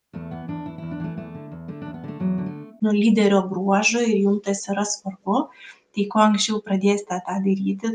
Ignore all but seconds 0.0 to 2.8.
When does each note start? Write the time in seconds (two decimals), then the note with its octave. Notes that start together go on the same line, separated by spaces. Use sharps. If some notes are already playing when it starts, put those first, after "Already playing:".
0.13 E2 A3
0.31 E3 B3
0.48 E2 D4
0.66 E3 E4
0.78 E2 E4
0.91 D4
1.00 E3 A3
1.17 E2 A3
1.35 D3
1.52 E2
1.68 D3 A3
1.82 E2 D4
1.94 B3
2.04 D3 A3
2.20 E2 F#3
2.38 D3
2.46 A3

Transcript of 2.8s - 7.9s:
nu lyderio bruožų ir jum tas yra svarbu tai kuo anksčiau pradėsite tą daryti